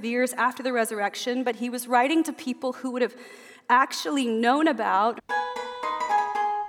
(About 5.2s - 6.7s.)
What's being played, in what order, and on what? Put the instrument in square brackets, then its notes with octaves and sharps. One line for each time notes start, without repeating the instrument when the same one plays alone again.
[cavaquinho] B4 G#5
B4 B5
D#4 C6
B5
G#4 G#5
B5
G#4 C6